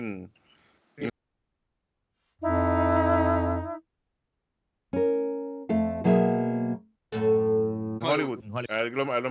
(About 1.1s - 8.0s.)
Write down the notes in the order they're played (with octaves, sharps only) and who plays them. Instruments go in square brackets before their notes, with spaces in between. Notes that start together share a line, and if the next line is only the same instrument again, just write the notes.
[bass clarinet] F2 [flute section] D#4 E4
[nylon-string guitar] C#4 A#4
F2 A3 A4 F5
B2 F#3 A#3 G#4 D#5 E5
[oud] F#2 A2 A4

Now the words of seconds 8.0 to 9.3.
Hollywood, a él lo, a él lo